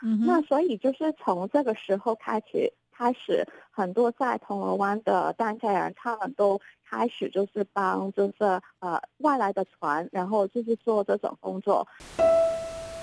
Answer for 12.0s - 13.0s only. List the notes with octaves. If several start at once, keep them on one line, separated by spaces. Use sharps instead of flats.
E5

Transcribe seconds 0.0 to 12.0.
嗯、那所以就是从这个时候开始，开始很多在铜锣湾的当家人，他们都开始就是帮就是呃外来的船，然后就是做这种工作。